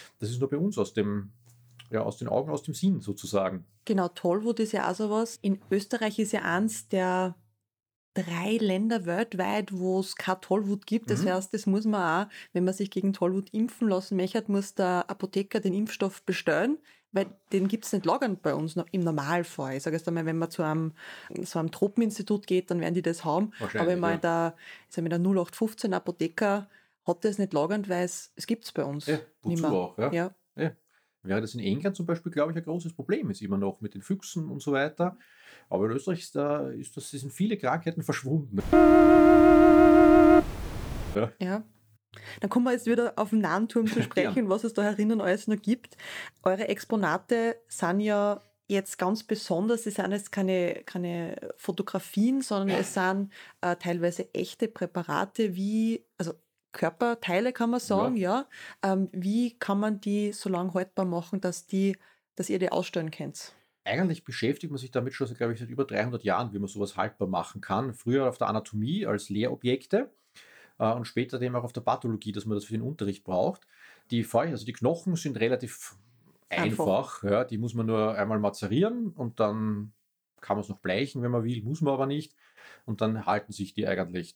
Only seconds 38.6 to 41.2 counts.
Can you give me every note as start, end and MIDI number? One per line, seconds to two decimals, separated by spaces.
38.73 40.39 63
38.73 40.39 65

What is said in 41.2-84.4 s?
Ja. ja. Dann kommen wir jetzt wieder auf den Nahenturm zu sprechen, ja. was es da herinnen alles noch gibt. Eure Exponate sind ja jetzt ganz besonders, es sind jetzt keine, keine Fotografien, sondern es sind äh, teilweise echte Präparate wie, also Körperteile kann man sagen, ja. ja. Ähm, wie kann man die so lange haltbar machen, dass die, dass ihr die ausstellen könnt? Eigentlich beschäftigt man sich damit schon, glaube ich, seit über 300 Jahren, wie man sowas haltbar machen kann. Früher auf der Anatomie als Lehrobjekte äh, und später eben auch auf der Pathologie, dass man das für den Unterricht braucht. Die also die Knochen sind relativ einfach. einfach. Ja, die muss man nur einmal mazerieren und dann kann man es noch bleichen, wenn man will, muss man aber nicht. Und dann halten sich die eigentlich.